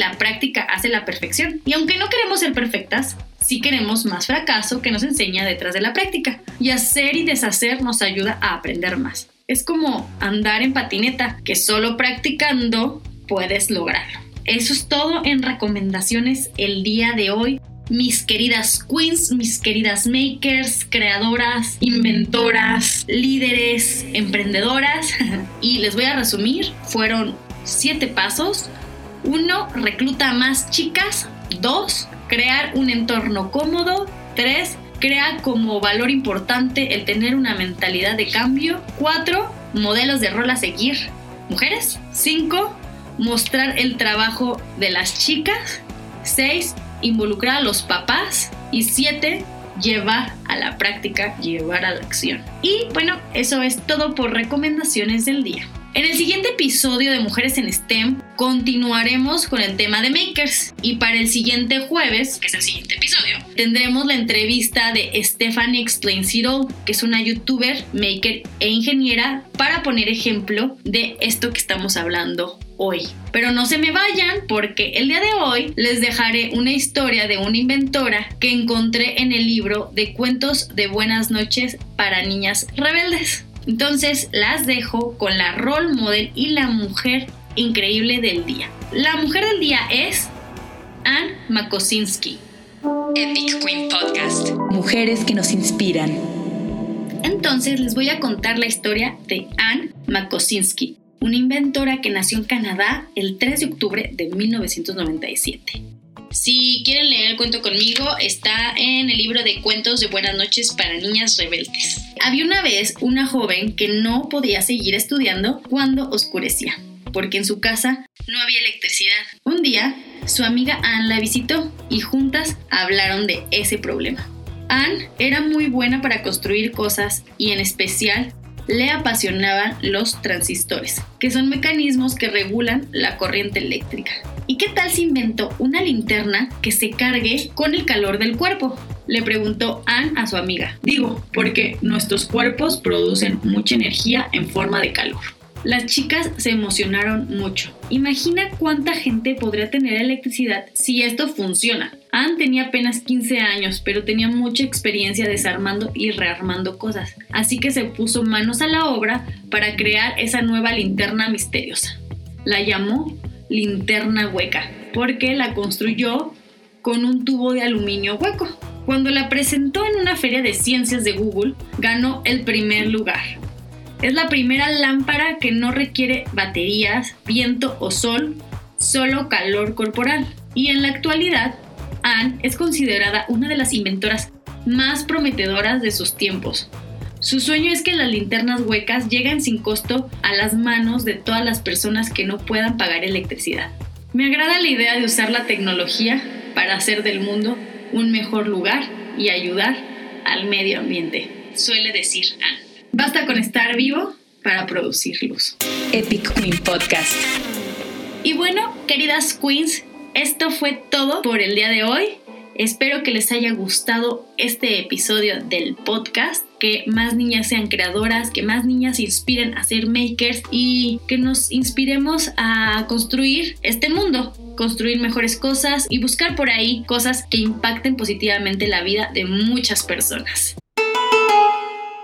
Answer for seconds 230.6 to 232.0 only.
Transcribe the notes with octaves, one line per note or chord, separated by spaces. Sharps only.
A4
B4
A4
G#4